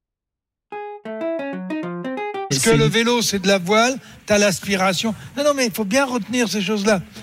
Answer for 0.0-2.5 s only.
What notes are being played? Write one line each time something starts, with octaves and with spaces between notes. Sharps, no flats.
G#4
A3
E4
C#4
F#3
D#4
F3
C4
G#4
G4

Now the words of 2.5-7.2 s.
Parce que le vélo, c'est de la voile, tu as l'aspiration. Non, non, mais il faut bien retenir ces choses-là.